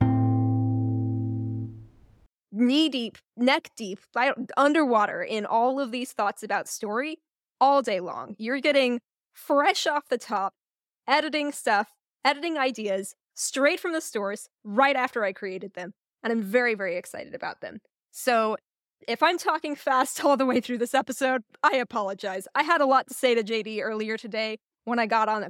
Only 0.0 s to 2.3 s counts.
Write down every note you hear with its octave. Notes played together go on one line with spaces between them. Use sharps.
A2 C4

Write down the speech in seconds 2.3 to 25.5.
knee deep, neck deep, underwater in all of these thoughts about story all day long. You're getting fresh off the top, editing stuff, editing ideas straight from the stores right after I created them. And I'm very, very excited about them. So if I'm talking fast all the way through this episode, I apologize. I had a lot to say to JD earlier today when I got on a